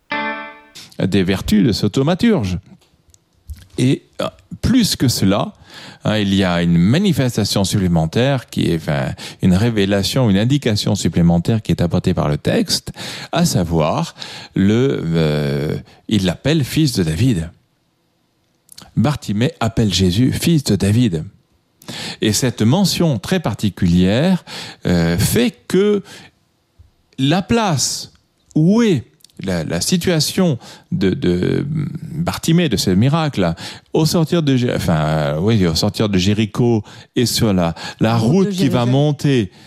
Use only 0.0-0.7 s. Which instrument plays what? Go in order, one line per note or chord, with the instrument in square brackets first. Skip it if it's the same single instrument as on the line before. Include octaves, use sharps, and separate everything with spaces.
[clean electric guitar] A3 D4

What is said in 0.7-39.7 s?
des vertus de ce thaumaturge. Et euh, plus que cela, hein, il y a une manifestation supplémentaire qui est une révélation, une indication supplémentaire qui est apportée par le texte, à savoir le, euh, il l'appelle fils de David. Bartimée appelle Jésus fils de David. Et cette mention très particulière euh, fait que la place où est la, la situation de, de Bartimée, de ce miracle, au sortir de, enfin, euh, oui, au sortir de Jéricho et sur la, la route qui va monter